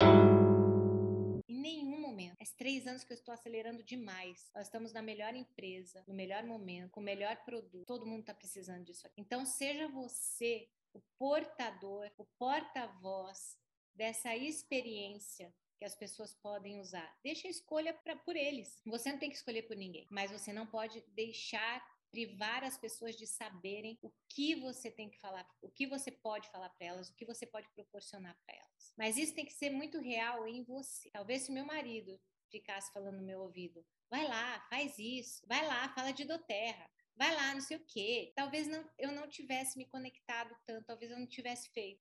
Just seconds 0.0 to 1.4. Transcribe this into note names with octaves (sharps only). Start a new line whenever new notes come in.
G#2 F#3 G3 E4